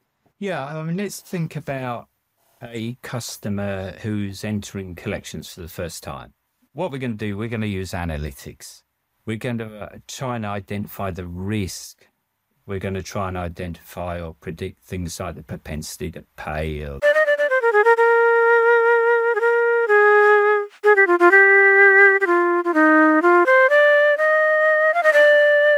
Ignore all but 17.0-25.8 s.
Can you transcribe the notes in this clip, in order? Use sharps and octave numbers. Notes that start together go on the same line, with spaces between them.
D5
D#5
D5
D5
C5
A#4
G#4
A#4
A#4
G#4
A#4
G#4
G#4
G4
F4
F4
G4
G4
F4
F4
D#4
F4
C5
D5
D#5
F5
D#5
D5